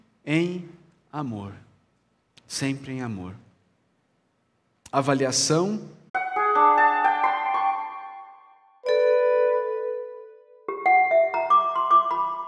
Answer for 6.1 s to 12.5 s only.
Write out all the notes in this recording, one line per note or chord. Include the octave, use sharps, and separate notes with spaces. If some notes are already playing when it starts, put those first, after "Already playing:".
F#5
G#4
D4
A5
G5
C6
C#6
A4 B4 D5
G4
F#5
E5
A#5
D6
C6
D6
B5